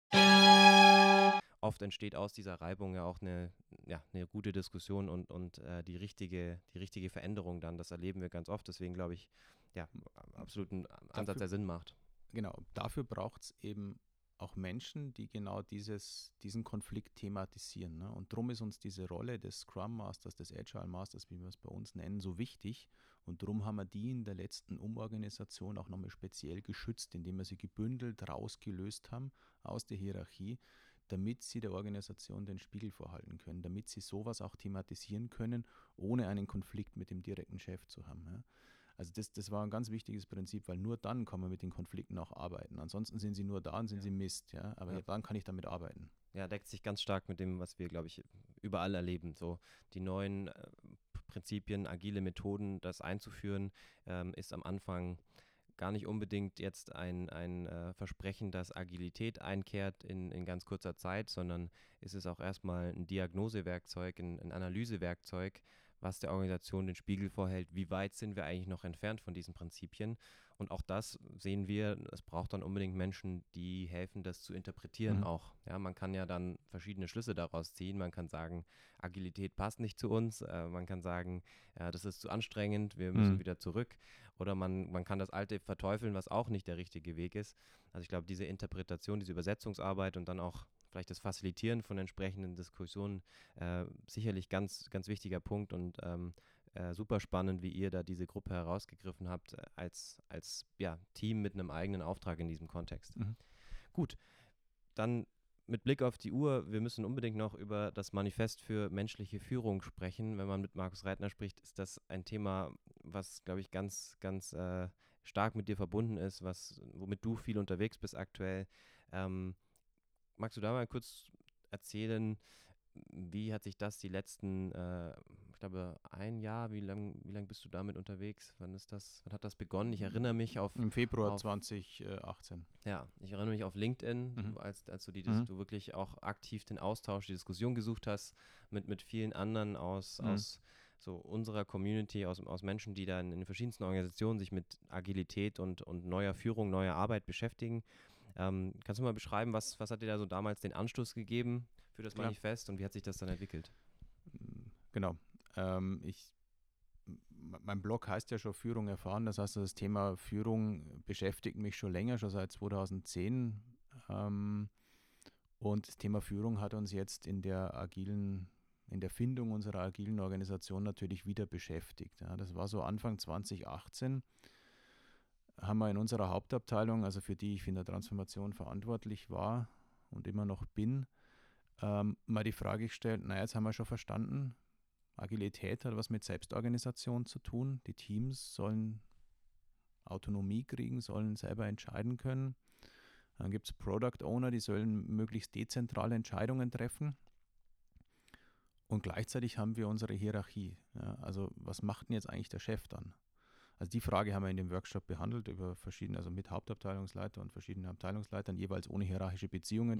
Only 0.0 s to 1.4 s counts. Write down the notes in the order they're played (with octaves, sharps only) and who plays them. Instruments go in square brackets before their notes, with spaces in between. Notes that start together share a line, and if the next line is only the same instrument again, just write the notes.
[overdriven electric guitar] G3 [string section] G#5